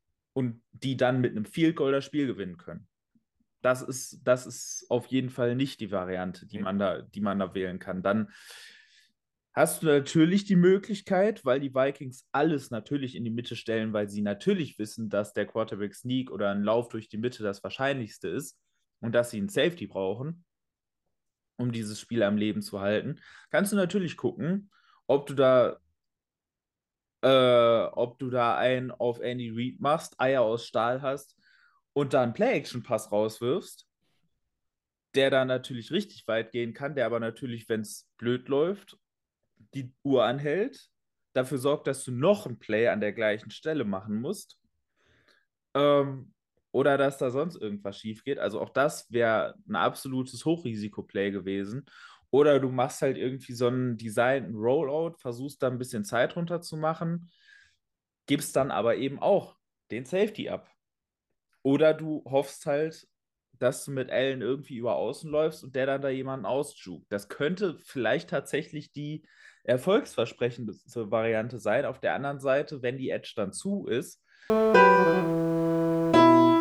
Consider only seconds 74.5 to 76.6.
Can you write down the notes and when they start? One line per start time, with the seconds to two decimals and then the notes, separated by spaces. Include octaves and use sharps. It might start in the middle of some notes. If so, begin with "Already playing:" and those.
Already playing: A3
74.74 F#3 G4 B4
74.97 F#3
75.05 E3
75.13 F#3
75.21 E3
76.13 B2 E4